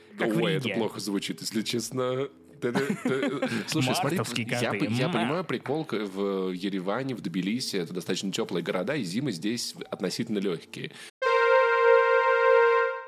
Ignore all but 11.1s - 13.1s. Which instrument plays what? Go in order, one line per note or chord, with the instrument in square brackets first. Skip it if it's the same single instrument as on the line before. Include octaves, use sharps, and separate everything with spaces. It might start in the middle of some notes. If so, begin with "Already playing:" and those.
[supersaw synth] A#4 C5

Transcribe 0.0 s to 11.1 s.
Как в Ой, это Риге. плохо звучит, если честно. Слушай, смотри, я, я Ма. понимаю прикол в Ереване, в Тбилиси, это достаточно теплые города, и зимы здесь относительно легкие.